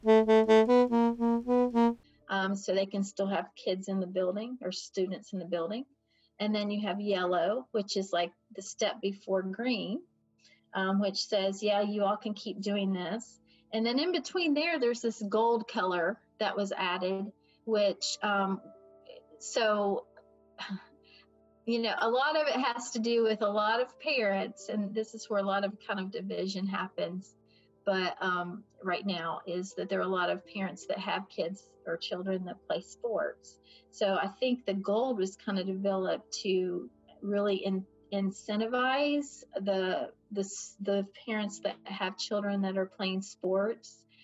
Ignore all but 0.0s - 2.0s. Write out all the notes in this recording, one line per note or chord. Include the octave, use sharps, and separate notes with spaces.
A3
A3
A3
B3
A#3
A#3
B3
A#3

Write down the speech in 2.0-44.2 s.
Um, so they can still have kids in the building or students in the building. And then you have yellow, which is like the step before green, um, which says, yeah, you all can keep doing this. And then in between there, there's this gold color that was added, which, um, so you know, a lot of it has to do with a lot of parents, and this is where a lot of kind of division happens. but um, right now is that there are a lot of parents that have kids or children that play sports. So I think the goal was kind of developed to really in, incentivize the, the the parents that have children that are playing sports